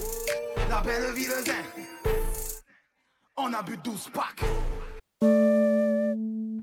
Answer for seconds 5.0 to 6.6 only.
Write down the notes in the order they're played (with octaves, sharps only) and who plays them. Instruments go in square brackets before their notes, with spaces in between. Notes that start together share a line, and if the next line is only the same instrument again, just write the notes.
[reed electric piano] A3 [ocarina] D5